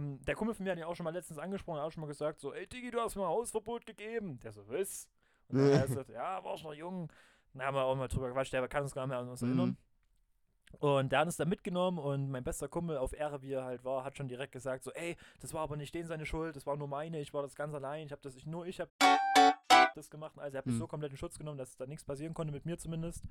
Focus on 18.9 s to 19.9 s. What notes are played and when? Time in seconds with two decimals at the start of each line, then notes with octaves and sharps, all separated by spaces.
19.01 C#4 F#4 A4 G5
19.36 C#4 F#4 A4
19.70 C4 E4 G4 F#5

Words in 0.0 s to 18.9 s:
Ähm, der Kumpel von mir hat ihn auch schon mal letztens angesprochen, hat auch schon mal gesagt: So, ey Digi, du hast mir ein Hausverbot gegeben. Der so, was? Und dann er gesagt: Ja, war ich noch jung. Dann haben wir auch mal drüber quatscht, der kann uns gar nicht mehr an uns Mhm. erinnern. Und der hat uns da mitgenommen und mein bester Kumpel auf Ehre, wie er halt war, hat schon direkt gesagt so, ey, das war aber nicht den seine Schuld, das war nur meine, ich war das ganz allein, ich habe das, ich, nur ich habe